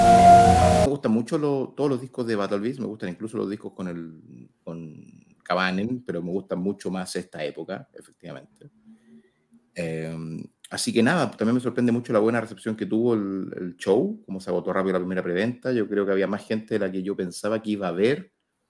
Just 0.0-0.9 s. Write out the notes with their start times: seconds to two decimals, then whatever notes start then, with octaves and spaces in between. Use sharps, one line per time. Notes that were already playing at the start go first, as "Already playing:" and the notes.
Already playing: F#2 A#2 F5
0.19 A#2 F5
0.43 F2 F#5
0.62 D#5
0.69 G#3